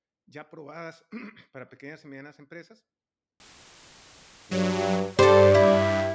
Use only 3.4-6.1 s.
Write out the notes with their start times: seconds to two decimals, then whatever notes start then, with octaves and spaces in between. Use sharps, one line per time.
4.51 G2 F#3
5.19 G2 G4 A4 C5 D5
5.55 E4